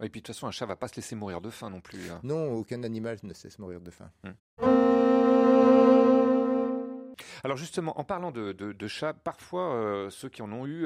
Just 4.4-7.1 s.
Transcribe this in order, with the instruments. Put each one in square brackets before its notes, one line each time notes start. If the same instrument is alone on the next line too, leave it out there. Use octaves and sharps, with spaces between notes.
[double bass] A#3 C4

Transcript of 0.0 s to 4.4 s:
Et puis de toute façon, un chat va pas se laisser mourir de faim non plus. hein. Non, aucun animal ne cesse mourir de faim.